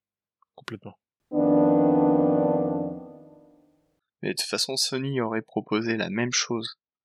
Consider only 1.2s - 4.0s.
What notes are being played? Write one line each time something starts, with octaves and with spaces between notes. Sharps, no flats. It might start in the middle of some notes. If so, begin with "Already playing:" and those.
F2 D#3 B3 D4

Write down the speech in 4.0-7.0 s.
Mais de toute façon Sony aurait proposé la même chose